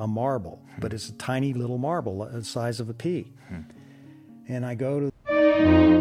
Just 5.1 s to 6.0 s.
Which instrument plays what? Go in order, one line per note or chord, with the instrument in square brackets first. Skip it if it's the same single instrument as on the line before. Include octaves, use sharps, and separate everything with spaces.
[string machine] D#4 [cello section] D5
[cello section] F2